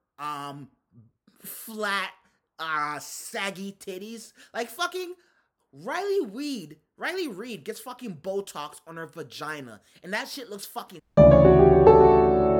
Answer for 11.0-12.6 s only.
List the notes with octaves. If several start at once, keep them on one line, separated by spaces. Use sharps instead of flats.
D2 C#3 E3 D5
C#5
F#4
G4
G4
A4
F#4